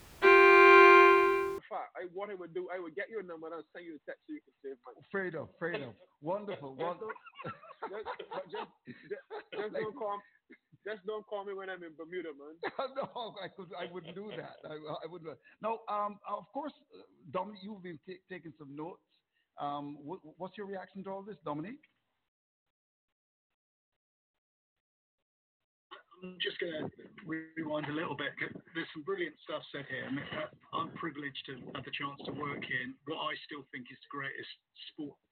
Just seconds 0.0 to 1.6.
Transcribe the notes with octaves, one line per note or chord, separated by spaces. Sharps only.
F4 G4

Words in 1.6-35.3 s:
of fact, I, what I would do, I would get your number and I'll send you a text so you can save mine. Fair enough. Fair enough. Wonderful. Just Won- don't, just, just, just, just don't call, just don't call me when I'm in Bermuda, man. no, I could. I wouldn't do that. I, I wouldn't. No. Um. Of course, uh, Dominic, you've been ta taking some notes. Um. What, what's your reaction to all this, Dominic? I'm just going to rewind a little bit. There's some brilliant stuff said here. I'm privileged to have the chance to work in what I still think is the greatest sport